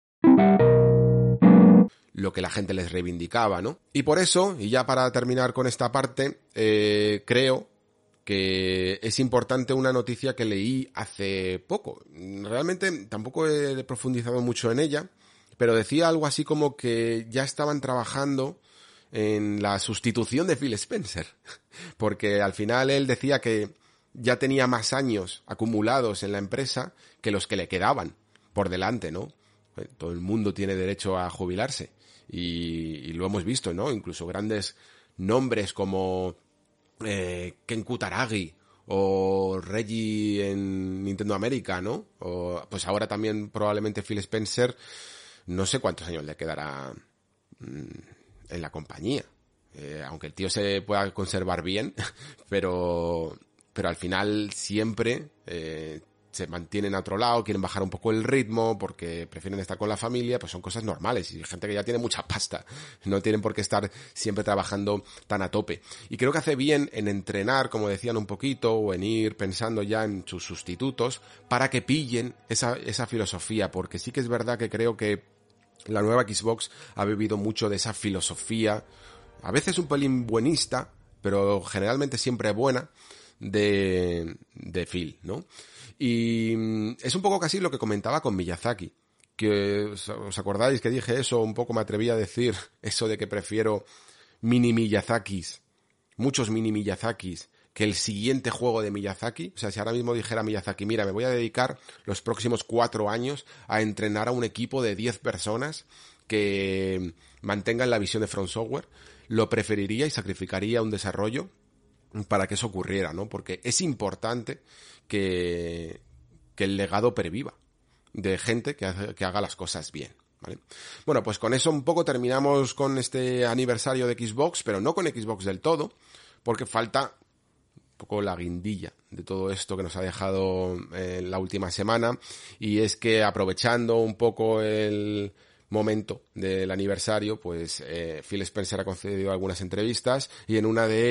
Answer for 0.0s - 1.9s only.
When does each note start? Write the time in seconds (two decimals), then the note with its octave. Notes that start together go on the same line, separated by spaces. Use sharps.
0.24 C4 E4
0.37 G3 E5 F#5
0.59 B1 A#4 D#5
1.42 F#3 G#3 A#3 B3 D4